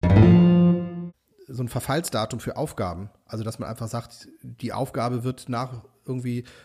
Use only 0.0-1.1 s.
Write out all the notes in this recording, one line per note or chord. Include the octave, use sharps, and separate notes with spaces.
F2
G2
A2
F3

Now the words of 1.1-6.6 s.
so ein Verfallsdatum für Aufgaben. Also, dass man einfach sagt, die Aufgabe wird nach irgendwie,